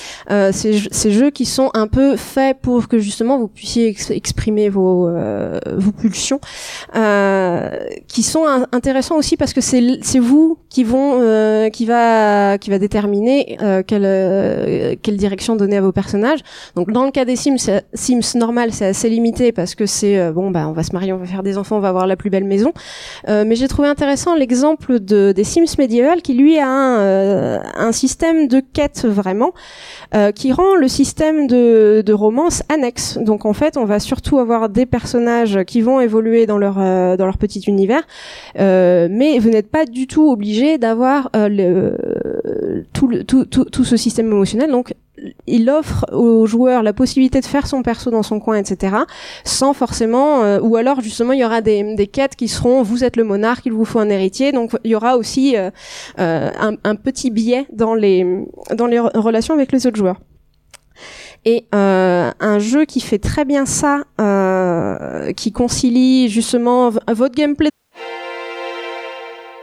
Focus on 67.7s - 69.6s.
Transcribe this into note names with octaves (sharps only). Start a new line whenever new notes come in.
F4 A#4 C5 E5 G5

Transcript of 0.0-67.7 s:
euh, ces, jeux- qui sont un peu faits pour que justement vous puissiez ex- exprimer vos, euh, vos pulsions, euh, qui sont intéressants aussi parce que c'est vous qui vont euh, qui va qui va déterminer euh, quelle quelle direction donner à vos personnages. Donc dans le cas des Sims, Sims normal, c'est assez limité parce que c'est bon bah on va se marier, on va faire des enfants, on va avoir la plus belle maison. Mais j'ai trouvé intéressant l'exemple de des Sims médiévales qui lui a un, euh, un système de quête vraiment euh, qui rend le système de, romance annexe. Donc en fait, on va surtout avoir des personnages qui vont évoluer dans leur euh, dans leur petit univers, euh, mais vous n'êtes pas du tout obligé d'avoir tout, tout, tout tout ce système émotionnel. Donc il offre aux joueurs la possibilité de faire son perso dans son coin, etc. Sans forcément, euh, ou alors justement il y aura des, des quêtes qui seront vous êtes le monarque, il vous faut un héritier. Donc il y aura aussi euh, euh, un, petit biais dans les dans les re- relations avec les autres joueurs. Et euh, un jeu qui fait très bien ça, euh, qui concilie justement votre gameplay